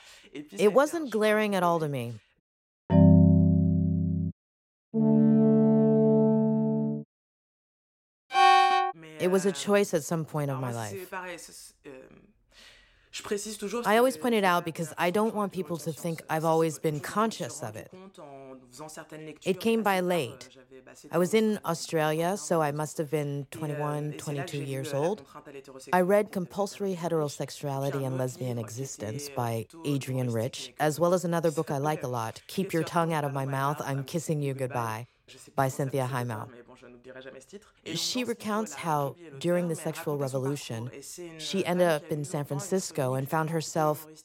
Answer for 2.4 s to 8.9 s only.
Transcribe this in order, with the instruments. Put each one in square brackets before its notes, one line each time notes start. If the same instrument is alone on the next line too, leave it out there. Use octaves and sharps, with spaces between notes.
[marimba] F#2 E3 G3 C4 D5
[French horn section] D3 A3
[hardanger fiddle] F#4 G5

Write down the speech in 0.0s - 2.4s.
Et puis, ça a It wasn't glaring at all to me.